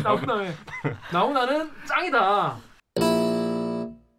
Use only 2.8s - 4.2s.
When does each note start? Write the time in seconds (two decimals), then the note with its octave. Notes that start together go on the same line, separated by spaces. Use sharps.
2.97 A#1 E4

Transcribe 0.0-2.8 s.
나훈아의 나훈아는 짱이다.